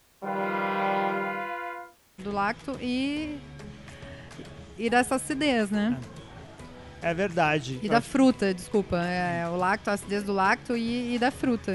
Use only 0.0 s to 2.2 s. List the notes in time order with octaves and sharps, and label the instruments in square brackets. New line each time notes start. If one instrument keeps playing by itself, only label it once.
[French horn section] D#3 F3 G3 [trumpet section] F4 B4 F5